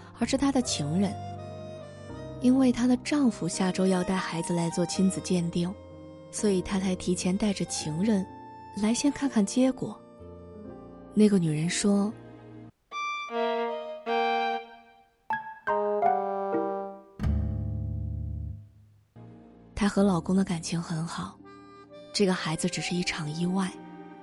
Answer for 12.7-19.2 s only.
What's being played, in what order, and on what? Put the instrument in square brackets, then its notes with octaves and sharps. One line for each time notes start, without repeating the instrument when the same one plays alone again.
[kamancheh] D6
A#3 E5
D#5
A#3 G5
[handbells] A5 G#6
[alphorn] G#3 [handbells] A#5 C6 G6
[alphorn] G3 [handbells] F5 F#5
[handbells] E4 A#4
[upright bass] D2 G#2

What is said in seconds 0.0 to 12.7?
而是她的情人。因为她的丈夫下周要带孩子来做亲子鉴定，所以她才提前带着情人来先看看结果。那个女人说